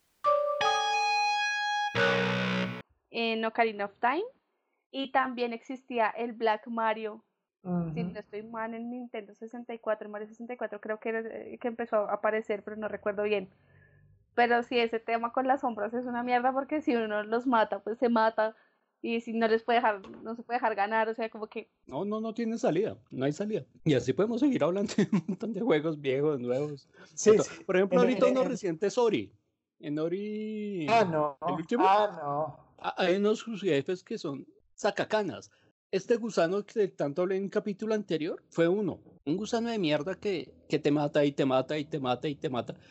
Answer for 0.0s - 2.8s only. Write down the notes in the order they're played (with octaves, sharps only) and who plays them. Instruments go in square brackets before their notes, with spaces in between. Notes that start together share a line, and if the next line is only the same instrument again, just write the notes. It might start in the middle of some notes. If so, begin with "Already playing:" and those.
[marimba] C#5 D5 D6
[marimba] A4 G5 D#6 [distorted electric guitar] G#5
[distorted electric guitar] B1 [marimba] A#4 C#5 F#6